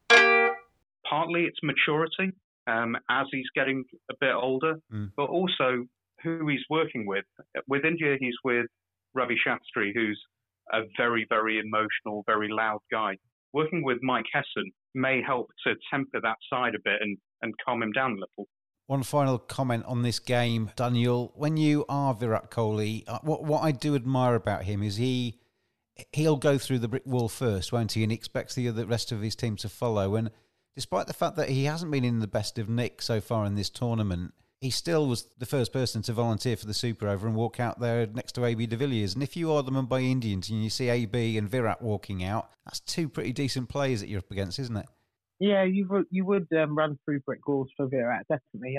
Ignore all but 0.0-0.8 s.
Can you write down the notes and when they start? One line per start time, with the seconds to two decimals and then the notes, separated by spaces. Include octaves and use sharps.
0.10 A#3
0.13 F4
0.17 G4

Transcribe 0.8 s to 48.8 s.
partly it's maturity um, as he's getting a bit older, Mm. but also who he's working with. With India, he's with Ravi Shastri, who's a very, very emotional, very loud guy. Working with Mike Hesson may help to temper that side a bit and, and calm him down a little. One final comment on this game, Daniel. When you are Virat Kohli, uh, what what I do admire about him is he he'll go through the brick wall first, won't he? And he expects the other rest of his team to follow. And despite the fact that he hasn't been in the best of nick so far in this tournament, he still was the first person to volunteer for the Super Over and walk out there next to AB de Villiers. And if you are the Mumbai Indians and you see AB and Virat walking out, that's two pretty decent players that you're up against, isn't it? Yeah, you would you would um, run through brick walls for Virat definitely.